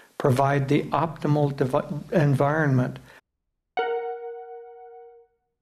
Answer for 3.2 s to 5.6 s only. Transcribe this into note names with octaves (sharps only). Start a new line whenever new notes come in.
A#4 F#5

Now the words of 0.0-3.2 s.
provide the optimal dev- environment